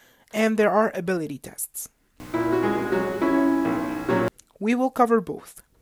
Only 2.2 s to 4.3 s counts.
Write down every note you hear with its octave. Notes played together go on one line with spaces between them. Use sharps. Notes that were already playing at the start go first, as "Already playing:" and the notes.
Already playing: B1
A#2 E4
F#4
G#3 G#4
G#3
F#3 F#4
C#4 E4
B1
A#2 F#3 F#4